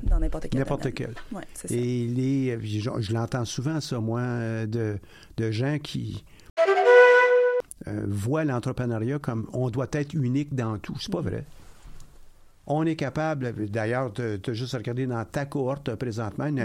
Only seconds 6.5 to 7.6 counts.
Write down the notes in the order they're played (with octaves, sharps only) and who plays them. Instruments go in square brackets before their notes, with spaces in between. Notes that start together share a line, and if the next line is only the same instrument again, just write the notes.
[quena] E5
G4
F#5
B4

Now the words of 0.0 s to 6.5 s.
Dans n'importe quel N'importe domaine. quel. Ouais, c'est ça. Et les, je, je l'entends souvent, ça, moi, euh, de, de gens qui